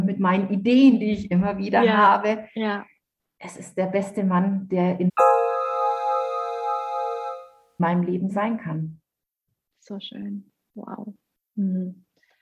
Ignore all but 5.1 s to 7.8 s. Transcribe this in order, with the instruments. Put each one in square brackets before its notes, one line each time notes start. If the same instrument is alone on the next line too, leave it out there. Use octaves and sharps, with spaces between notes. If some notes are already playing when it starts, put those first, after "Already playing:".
[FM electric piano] A#4 C5 F5 G#5 D#6 E6